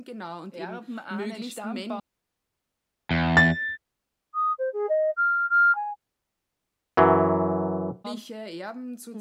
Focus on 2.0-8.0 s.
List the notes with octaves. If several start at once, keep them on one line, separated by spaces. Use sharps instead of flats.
E2
A6
D#6
C5
G#4
D#5
F6
F6
G#5
F#2 E3 F#3